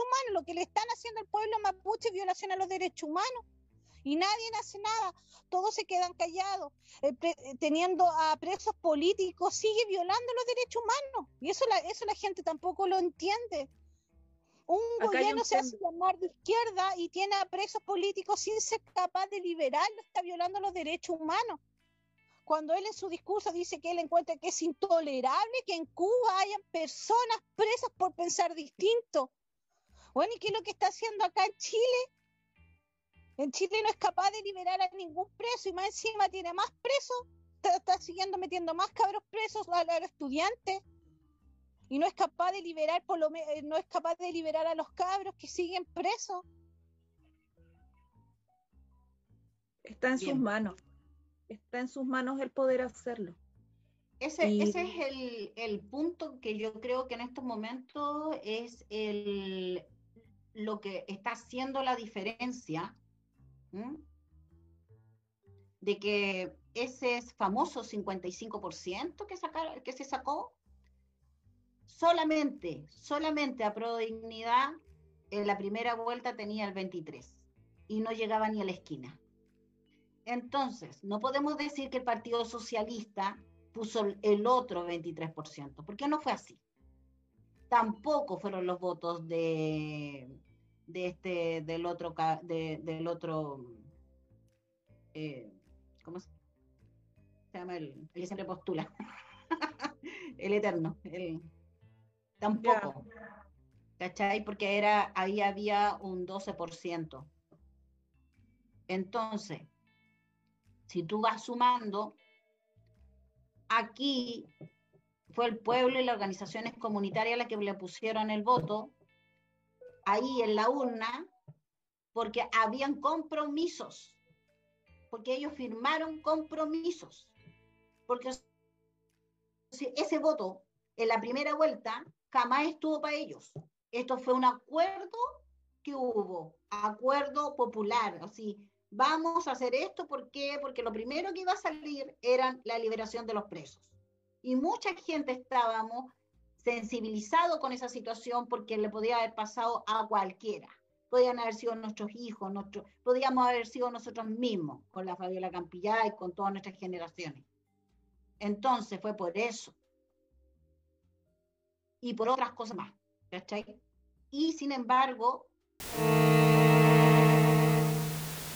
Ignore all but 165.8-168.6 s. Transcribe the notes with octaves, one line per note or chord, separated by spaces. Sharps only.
D#3 A3 A#3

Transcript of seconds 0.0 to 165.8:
humanos. Lo que le están haciendo al pueblo mapuche es violación a los derechos humanos. Y nadie hace nada, todos se quedan callados. teniendo a presos políticos, sigue violando los derechos humanos. Y eso la, eso la gente tampoco lo entiende. Un gobierno se hace llamar de izquierda y tiene a presos políticos sin ser capaz de liberarlo, está violando los derechos humanos. Cuando él en su discurso dice que él encuentra que es intolerable que en Cuba hayan personas presas por pensar distinto. Bueno, ¿y qué es lo que está haciendo acá en Chile? En Chile no es capaz de liberar a ningún preso y más encima tiene más presos. Está, siguiendo metiendo más cabros presos a los estudiantes y no es capaz de liberar por lo eh, no es capaz de liberar a los cabros que siguen presos. Está en sus manos. Está en sus manos el poder hacerlo. Ese, ese es el, el, punto que yo creo que en estos momentos es el, lo que está haciendo la diferencia de que ese famoso 55% que, que se sacó solamente, solamente a Pro Dignidad, en la primera vuelta tenía el 23 y no llegaba ni a la esquina. Entonces, no podemos decir que el Partido Socialista puso el otro 23%, porque no fue así. Tampoco fueron los votos de, de este, del otro, de, del otro, eh, ¿cómo se llama? El, que siempre postula, el eterno, el, Tampoco. ¿Cachai? Porque era, ahí había un 12%. Entonces, si tú vas sumando, aquí fue el pueblo y las organizaciones comunitarias las que le pusieron el voto ahí en la urna porque habían compromisos, porque ellos firmaron compromisos, porque ese voto en la primera vuelta jamás estuvo para ellos. Esto fue un acuerdo que hubo, acuerdo popular, así, vamos a hacer esto, ¿por qué? Porque lo primero que iba a salir era la liberación de los presos. Y mucha gente estábamos sensibilizados con esa situación porque le podía haber pasado a cualquiera. Podían haber sido nuestros hijos, nuestros, podíamos haber sido nosotros mismos, con la Fabiola Campillá y con todas nuestras generaciones. Entonces fue por eso. Y por otras cosas más. Y sin embargo,